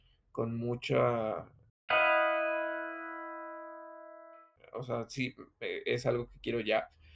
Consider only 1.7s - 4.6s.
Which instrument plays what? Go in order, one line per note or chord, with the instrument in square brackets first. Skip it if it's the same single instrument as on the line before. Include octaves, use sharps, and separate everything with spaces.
[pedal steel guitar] E4 B4 D#5 F5 F#5